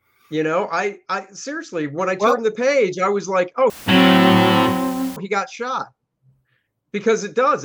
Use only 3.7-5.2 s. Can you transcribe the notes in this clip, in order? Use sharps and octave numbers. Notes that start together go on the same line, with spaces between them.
A2 F#3 C4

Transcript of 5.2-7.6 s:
he got shot," because it does.